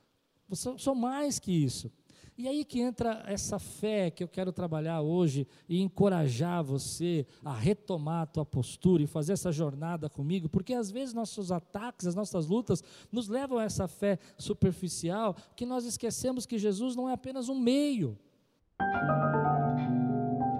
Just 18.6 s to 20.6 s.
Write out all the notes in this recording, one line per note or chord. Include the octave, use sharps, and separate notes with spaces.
G3 G5 G6
F5 F6
D3
D#5 D#6
A#3 D#5 D#6
A4 A5
D3 F#5
F5
B2
B2
G#3
C4
G5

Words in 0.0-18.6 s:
Eu sou mais que isso. E aí que entra essa fé que eu quero trabalhar hoje e encorajar você a retomar a tua postura e fazer essa jornada comigo, porque às vezes nossos ataques, as nossas lutas nos levam a essa fé superficial que nós esquecemos que Jesus não é apenas um meio.